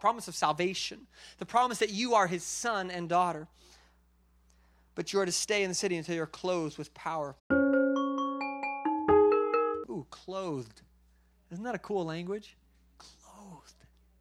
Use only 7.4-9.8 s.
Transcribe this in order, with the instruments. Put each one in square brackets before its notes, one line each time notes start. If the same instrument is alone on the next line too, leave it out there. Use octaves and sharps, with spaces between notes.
[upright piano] C#4 [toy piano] C5
[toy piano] C5
C#6
C#6
G#5
G#5
D#4
[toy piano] D#4 [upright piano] G#4
[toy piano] A#4
A#4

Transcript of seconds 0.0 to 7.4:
Promise of salvation. The promise that you are his son and daughter. But you are to stay in the city until you're clothed with power.